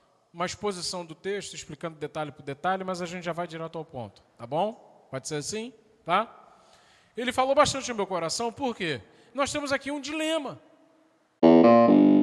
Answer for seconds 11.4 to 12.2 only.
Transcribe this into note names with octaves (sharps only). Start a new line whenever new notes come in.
E2
A#2
G1